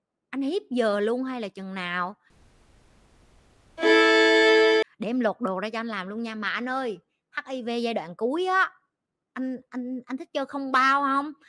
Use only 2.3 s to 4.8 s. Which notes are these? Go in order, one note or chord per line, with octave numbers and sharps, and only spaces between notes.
E4 A4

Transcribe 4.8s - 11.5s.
Để em lột đồ ra cho anh làm luôn nha. Mà anh ơi hiv giai đoạn cuối á, anh anh anh thích chơi không bao không?